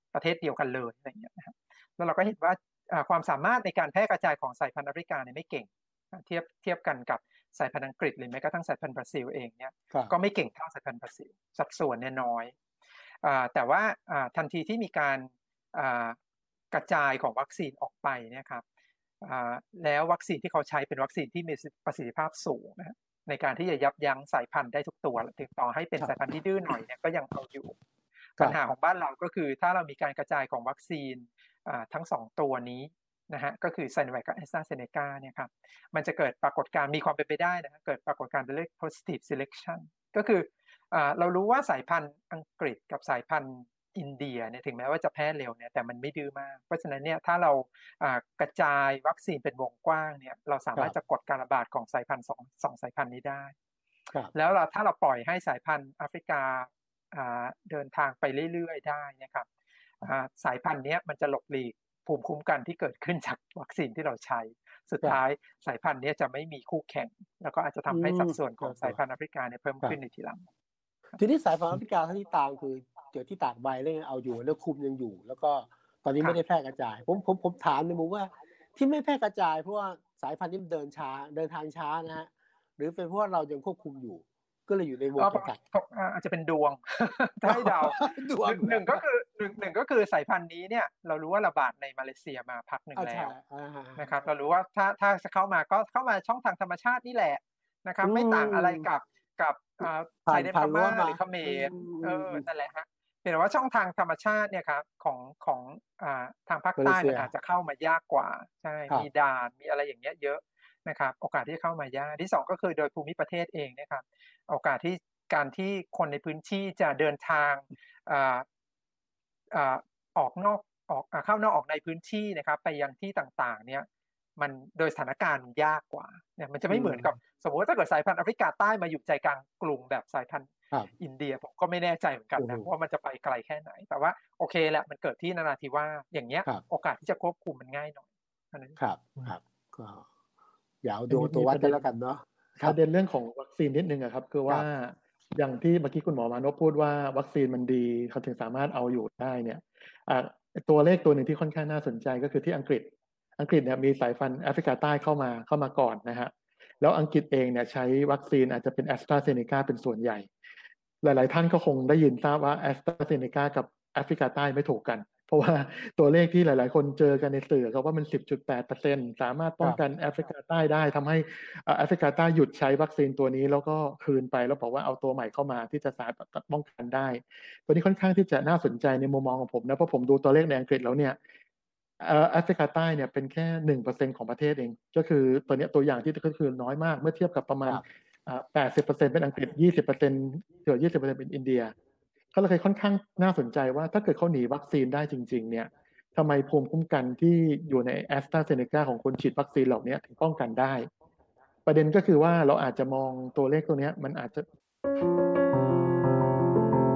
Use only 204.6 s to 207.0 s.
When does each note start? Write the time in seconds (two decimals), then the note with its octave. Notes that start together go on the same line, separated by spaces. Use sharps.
204.84 C#4
205.01 F3
205.18 C#4
205.35 C#4
205.53 C3
205.69 F3
205.86 F3
206.04 C3
206.21 C3
206.38 F3
206.56 A3
206.73 C3